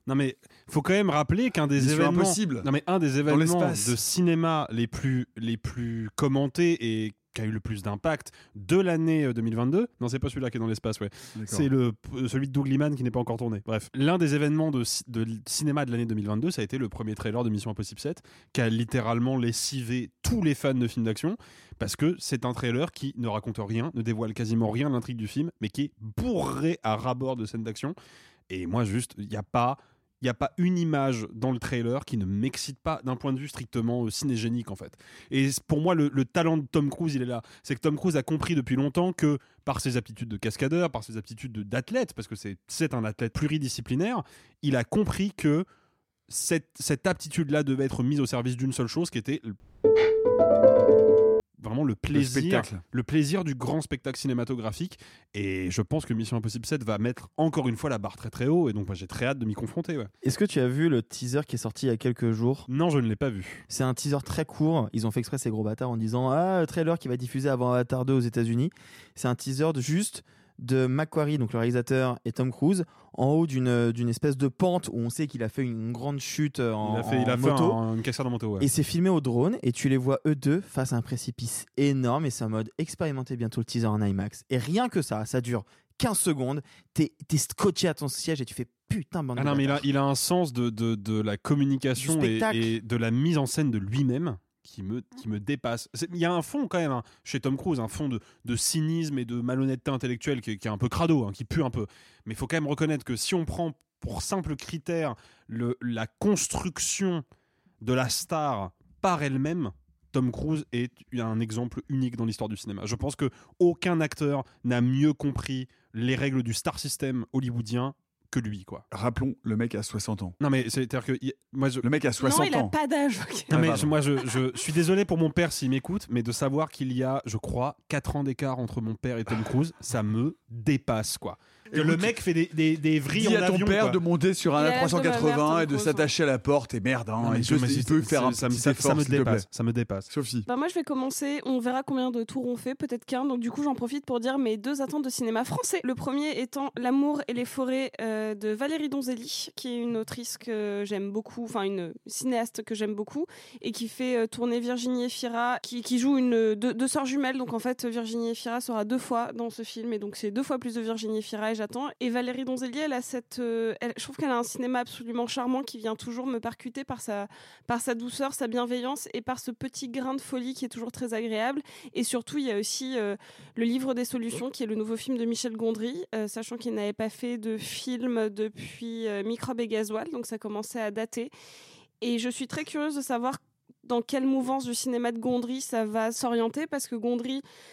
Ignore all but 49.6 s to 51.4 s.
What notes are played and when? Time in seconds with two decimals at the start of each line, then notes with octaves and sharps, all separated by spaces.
49.84 A4
50.25 B4
50.39 E5
50.50 D5
50.63 C5
50.76 B4
50.88 A4
51.08 A4